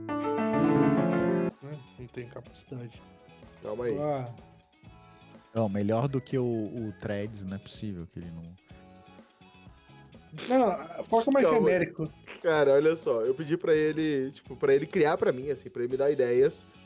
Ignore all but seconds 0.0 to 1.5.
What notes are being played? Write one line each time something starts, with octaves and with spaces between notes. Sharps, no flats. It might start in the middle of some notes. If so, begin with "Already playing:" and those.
Already playing: A2
D4
A4
A3
C#3 D4
E3
D3
A4
C#3
E3 A3
F3 C#4
F4
F3
G3